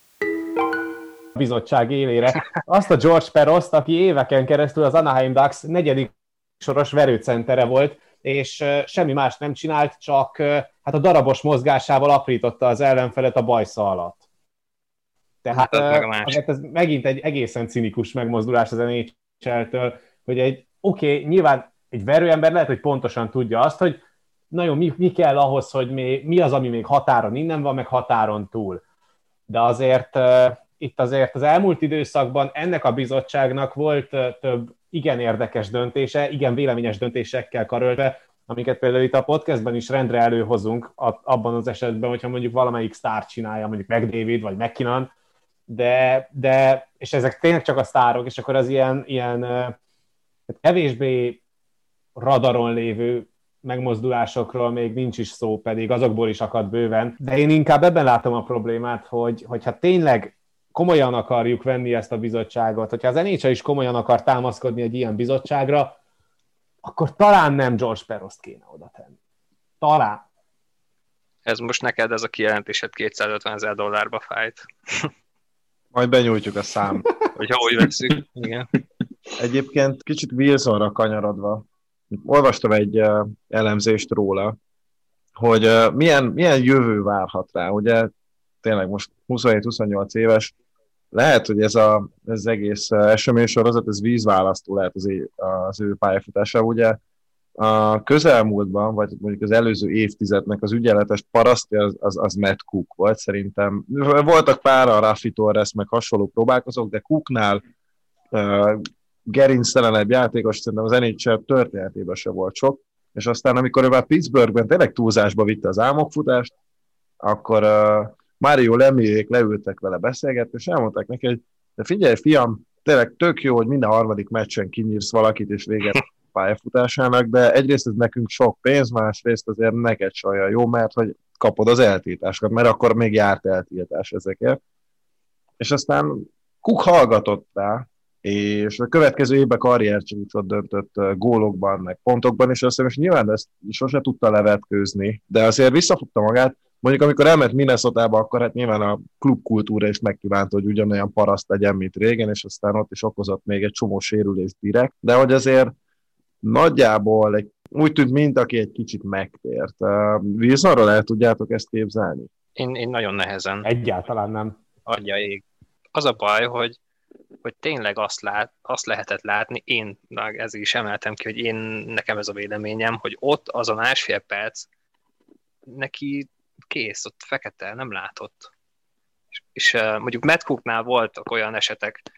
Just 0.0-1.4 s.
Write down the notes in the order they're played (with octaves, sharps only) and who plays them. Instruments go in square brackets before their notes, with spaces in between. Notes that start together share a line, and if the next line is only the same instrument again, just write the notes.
[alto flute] E4 [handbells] G#4 B6
[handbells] A#4 G5 C6
F#6